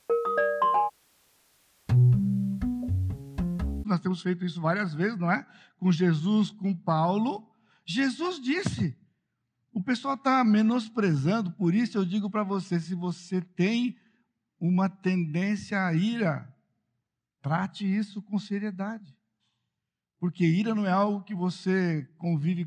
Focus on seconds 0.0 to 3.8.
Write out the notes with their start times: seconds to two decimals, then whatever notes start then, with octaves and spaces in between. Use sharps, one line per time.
0.10 A#4
0.25 D#6
0.38 D5
0.62 C6
0.74 G#5
1.89 B2
2.12 G3
2.61 B3
2.88 F#2
3.10 C#3
3.38 F3
3.59 C#2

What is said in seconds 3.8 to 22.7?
nós temos feito isso várias vezes, não é? Com Jesus, com Paulo. Jesus disse: o pessoal está menosprezando, por isso eu digo para você: se você tem uma tendência à ira, trate isso com seriedade. Porque ira não é algo que você convive